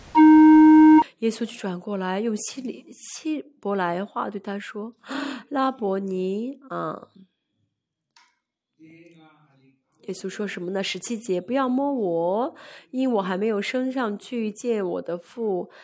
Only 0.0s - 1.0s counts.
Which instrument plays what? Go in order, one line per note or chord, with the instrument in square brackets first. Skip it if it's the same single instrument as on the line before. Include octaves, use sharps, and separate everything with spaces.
[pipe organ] D#4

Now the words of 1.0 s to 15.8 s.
耶稣就转过来，用希里希伯来话对他说：“拉伯尼啊。”耶稣说什么呢？十七节，不要摸我，因我还没有升上去见我的父。